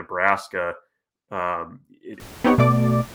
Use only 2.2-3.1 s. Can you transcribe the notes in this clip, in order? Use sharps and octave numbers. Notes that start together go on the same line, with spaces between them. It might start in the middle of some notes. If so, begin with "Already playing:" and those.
B3 C4 D#4 G4 C#5 F#5
B2 A3 D5 D6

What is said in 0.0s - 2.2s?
Nebraska, um, it,